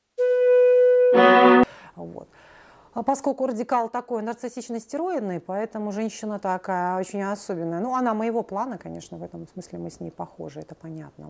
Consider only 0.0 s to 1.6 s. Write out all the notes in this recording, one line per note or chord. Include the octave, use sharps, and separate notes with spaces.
B4
F#3 B3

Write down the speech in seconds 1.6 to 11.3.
Вот. А поскольку радикал такой нарциссично-стероидный, поэтому женщина такая очень особенная. Ну, она моего плана, конечно, в этом смысле мы с ней похожи, это понятно.